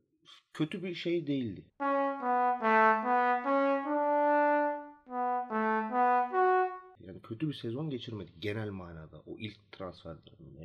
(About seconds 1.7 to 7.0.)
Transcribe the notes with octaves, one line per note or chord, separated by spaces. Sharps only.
C#4
B3
A3
B3
C#4
D4
B3
A3
B3
F#4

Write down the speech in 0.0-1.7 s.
kötü bir şey değildi.